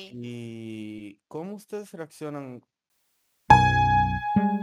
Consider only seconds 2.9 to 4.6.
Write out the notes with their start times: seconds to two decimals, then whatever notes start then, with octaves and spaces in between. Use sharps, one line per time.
3.50 B1 F#2 B2 G#5
4.36 G3 G#3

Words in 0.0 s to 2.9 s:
¿Y cómo ustedes reaccionan